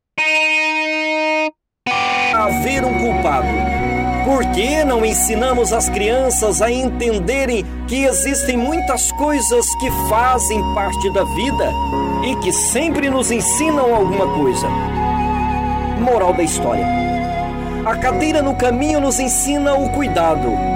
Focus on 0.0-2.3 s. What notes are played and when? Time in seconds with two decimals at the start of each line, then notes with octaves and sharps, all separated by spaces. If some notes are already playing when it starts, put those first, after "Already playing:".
0.18 D#4
1.87 B3 G4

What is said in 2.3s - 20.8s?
haver um culpado? Por que não ensinamos as crianças a entenderem que existem muitas coisas que fazem parte da vida e que sempre nos ensinam alguma coisa? Moral da história: A cadeira no caminho nos ensina o cuidado,